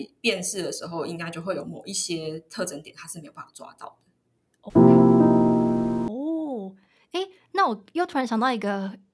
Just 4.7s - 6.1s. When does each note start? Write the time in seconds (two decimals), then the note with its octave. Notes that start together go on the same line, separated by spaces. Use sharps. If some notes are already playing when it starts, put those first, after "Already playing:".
4.75 C3 F3 A#3 E4
4.98 E4
5.20 D#4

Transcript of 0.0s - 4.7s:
辨识的时候，应该就会有某一些特征点，他是没有办法抓到的。